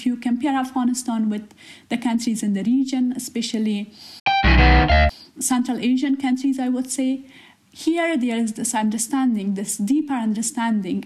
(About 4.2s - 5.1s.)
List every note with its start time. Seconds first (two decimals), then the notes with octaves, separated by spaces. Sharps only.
4.27 G5
4.44 B1 G2 E3
4.58 D#3 B3
4.90 D2 D#5 F5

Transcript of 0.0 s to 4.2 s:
you compare Afghanistan with the countries in the region, especially